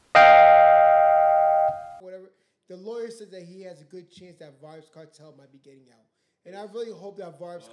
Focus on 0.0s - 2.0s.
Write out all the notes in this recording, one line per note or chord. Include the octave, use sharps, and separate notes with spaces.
D#5 F5 G5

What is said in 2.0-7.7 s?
Whatever. The lawyer says that he has a good chance that Vybz Kartel might be getting out, and I really hope that Vybz Oh.